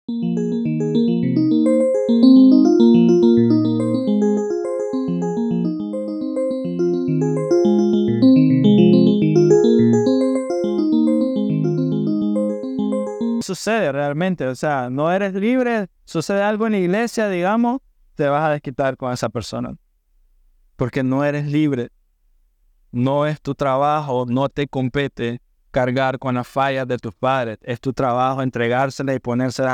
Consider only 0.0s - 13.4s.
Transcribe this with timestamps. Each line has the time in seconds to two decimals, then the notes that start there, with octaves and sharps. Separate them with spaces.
0.09 A#3
0.22 F3
0.37 G#4
0.52 A#3
0.65 D#3
0.80 G#4
0.95 A#3
1.08 F3
1.23 C3
1.36 D#4
1.51 A#3
1.66 C5
1.80 C5
1.94 G#4
2.09 A#3
2.23 C4
2.36 G#3
2.52 D#4
2.65 F4
2.80 A#3
2.94 F3
3.09 F4
3.23 A#3
3.37 A#2
3.50 D#4
3.65 A#3
3.80 C5
3.94 C4
4.07 G#3
4.22 G#4
4.37 G#4
4.50 F4
4.65 C5
4.79 G#4
4.93 C4
5.08 F3
5.22 G#4
5.37 A#3
5.51 F3
5.65 D#4
5.80 G#3
5.93 C5
6.08 D#4
6.21 C4
6.36 C5
6.51 C4
6.65 F3
6.79 F4
6.93 C4
7.08 D#3
7.21 G#4
7.37 C5
7.51 F4
7.65 G#3
7.79 F4
7.93 G#3
8.08 A#2
8.22 C4
8.36 D#3
8.50 C3
8.64 G#3
8.78 F3
8.93 C4
9.07 G#3
9.22 D#3
9.36 F4
9.50 G#4
9.64 A#3
9.79 A#2
9.93 G#4
10.06 C4
10.21 C5
10.35 C5
10.50 F4
10.64 G#3
10.78 D#4
10.92 A#3
11.07 C5
11.21 C4
11.36 G#3
11.50 D#3
11.64 F4
11.78 C4
11.92 G#3
12.07 D#4
12.22 G#3
12.36 C5
12.49 G#4
12.63 C4
12.79 G#3
12.92 C5
13.07 G#4
13.21 A#3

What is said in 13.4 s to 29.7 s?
sucede realmente. O sea, no eres libre, sucede algo en la iglesia, digamos, te vas a desquitar con esa persona. Porque no eres libre. No es tu trabajo, no te compete cargar con las fallas de tus padres. Es tu trabajo entregárselas y ponérselas